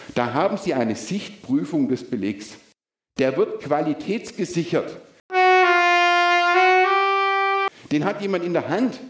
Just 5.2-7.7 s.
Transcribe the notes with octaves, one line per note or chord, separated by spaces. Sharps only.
F#4
F4
F#4
G4